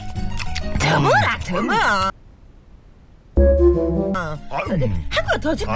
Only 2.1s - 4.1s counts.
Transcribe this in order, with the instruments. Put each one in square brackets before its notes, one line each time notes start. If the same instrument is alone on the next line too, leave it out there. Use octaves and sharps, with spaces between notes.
[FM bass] C#2 [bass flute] C#5
[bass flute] F4
E3
G3